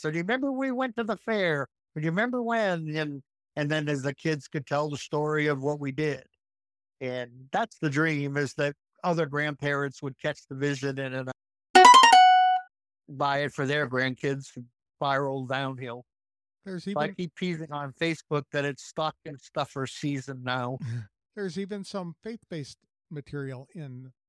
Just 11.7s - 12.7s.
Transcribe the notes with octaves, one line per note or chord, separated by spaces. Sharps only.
F#4
B5
C6
A#5
F#5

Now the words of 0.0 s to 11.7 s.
Or do you remember we went to the fair? Or do you remember when? And, and then as the kids could tell the story of what we did. And that's the dream is that other grandparents would catch the vision and, and